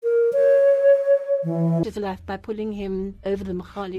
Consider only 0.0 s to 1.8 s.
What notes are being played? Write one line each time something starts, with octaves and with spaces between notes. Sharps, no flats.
A#4
C#5
E3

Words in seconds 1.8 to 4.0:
his life by pulling him over the Machali